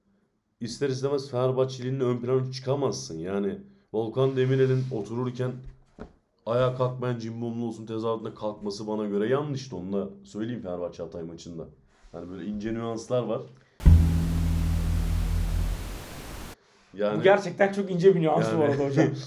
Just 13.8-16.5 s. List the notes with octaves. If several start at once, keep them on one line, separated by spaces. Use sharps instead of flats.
F1 E2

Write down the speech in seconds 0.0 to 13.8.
ister istemez Fenerbahçeli'nin ön plana çıkamazsın. Yani Volkan Demirel'in otururken ayağa kalkmayan cimbomlu olsun tezahüratında kalkması bana göre yanlıştı. Onu da söyleyeyim Fenerbahçe Hatay maçında. Yani böyle ince nüanslar var.